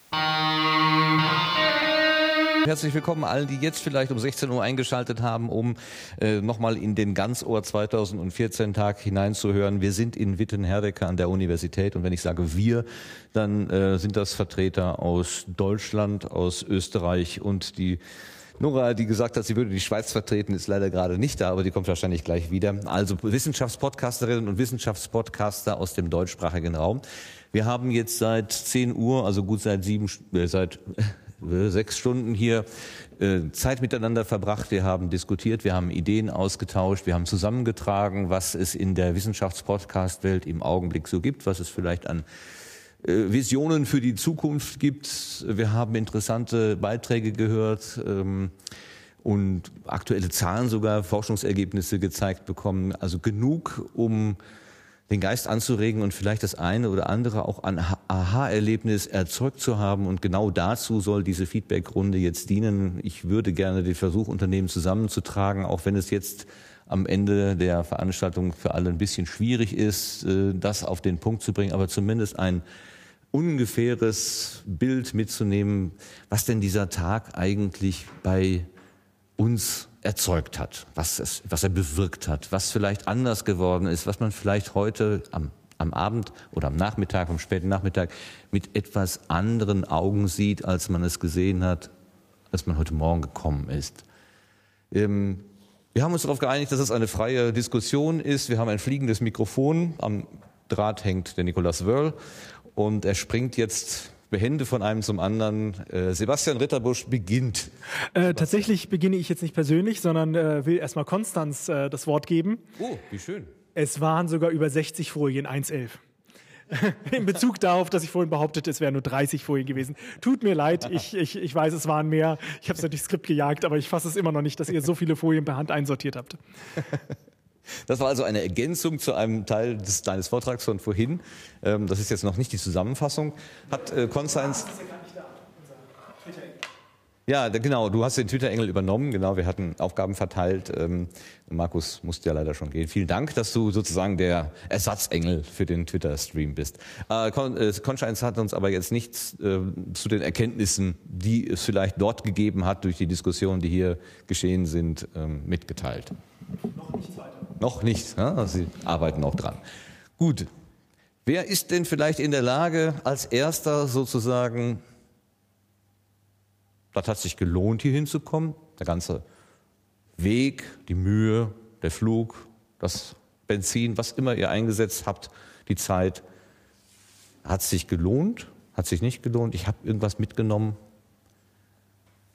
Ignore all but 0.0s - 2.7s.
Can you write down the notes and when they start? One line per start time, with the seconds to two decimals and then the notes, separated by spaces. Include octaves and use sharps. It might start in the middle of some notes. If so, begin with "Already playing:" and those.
0.13 D#3
1.19 D#3
1.27 F3
1.55 D#4
1.69 D4
1.83 D#4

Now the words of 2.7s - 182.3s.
herzlich willkommen allen, die jetzt vielleicht um 16 Uhr eingeschaltet haben, um äh, nochmal in den Ganzohr 2014 Tag hineinzuhören. Wir sind in Wittenherdecke an der Universität und wenn ich sage wir, dann äh, sind das Vertreter aus Deutschland, aus Österreich und die Nora, die gesagt hat, sie würde die Schweiz vertreten, ist leider gerade nicht da, aber die kommt wahrscheinlich gleich wieder. Also Wissenschaftspodcasterinnen und Wissenschaftspodcaster aus dem deutschsprachigen Raum. Wir haben jetzt seit 10 Uhr, also gut seit sieben, äh, seit sechs Stunden hier äh, Zeit miteinander verbracht. Wir haben diskutiert, wir haben Ideen ausgetauscht, wir haben zusammengetragen, was es in der Wissenschaftspodcast-Welt im Augenblick so gibt, was es vielleicht an äh, Visionen für die Zukunft gibt. Wir haben interessante Beiträge gehört ähm, und aktuelle Zahlen sogar, Forschungsergebnisse gezeigt bekommen. Also genug, um den Geist anzuregen und vielleicht das eine oder andere auch an Aha-Erlebnis erzeugt zu haben. Und genau dazu soll diese Feedback-Runde jetzt dienen. Ich würde gerne den Versuch unternehmen, zusammenzutragen, auch wenn es jetzt am Ende der Veranstaltung für alle ein bisschen schwierig ist, äh, das auf den Punkt zu bringen, aber zumindest ein ungefähres Bild mitzunehmen, was denn dieser Tag eigentlich bei uns erzeugt hat, was, es, was er bewirkt hat, was vielleicht anders geworden ist, was man vielleicht heute am, am Abend oder am Nachmittag, am späten Nachmittag mit etwas anderen Augen sieht, als man es gesehen hat, als man heute Morgen gekommen ist. Ähm, wir haben uns darauf geeinigt, dass es eine freie Diskussion ist. Wir haben ein fliegendes Mikrofon. Am Draht hängt der Nikolaus Wörl und er springt jetzt behende von einem zum anderen. Äh, Sebastian Ritterbusch beginnt. Äh, tatsächlich beginne ich jetzt nicht persönlich, sondern äh, will erstmal Konstanz äh, das Wort geben. Oh, wie schön. Es waren sogar über 60 Folien, 1,11. In Bezug darauf, dass ich vorhin behauptete, es wären nur 30 Folien gewesen. Tut mir leid, ich, ich, ich weiß, es waren mehr. Ich habe es durchs Skript gejagt, aber ich fasse es immer noch nicht, dass ihr so viele Folien per Hand einsortiert habt. Das war also eine Ergänzung zu einem Teil des, deines Vortrags von vorhin. Ähm, das ist jetzt noch nicht die Zusammenfassung. Hat äh, Konstanz... Ja, genau. Du hast den Twitter-Engel übernommen. Genau, wir hatten Aufgaben verteilt. Ähm, Markus musste ja leider schon gehen. Vielen Dank, dass du sozusagen der Ersatzengel für den Twitter-Stream bist. Äh, Konstanz äh, hat uns aber jetzt nichts äh, zu den Erkenntnissen, die es vielleicht dort gegeben hat durch die Diskussionen, die hier geschehen sind, ähm, mitgeteilt. Noch nichts weiter. Noch nicht. Ja? Sie arbeiten auch dran. Gut. Wer ist denn vielleicht in der Lage, als erster sozusagen, das hat sich gelohnt, hier hinzukommen, der ganze Weg, die Mühe, der Flug, das Benzin, was immer ihr eingesetzt habt, die Zeit, hat sich gelohnt, hat sich nicht gelohnt, ich habe irgendwas mitgenommen.